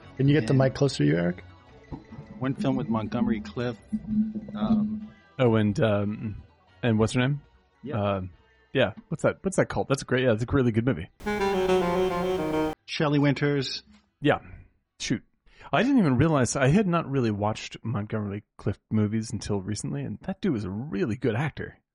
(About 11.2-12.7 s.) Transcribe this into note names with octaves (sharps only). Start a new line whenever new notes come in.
G#3
G3
F#3
F#3
F3
F#3
F3
F#3
D#3
D#3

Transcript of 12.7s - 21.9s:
Shelley Winters. Yeah. Shoot. I didn't even realize I had not really watched Montgomery Clift movies until recently, and that dude was a really good actor,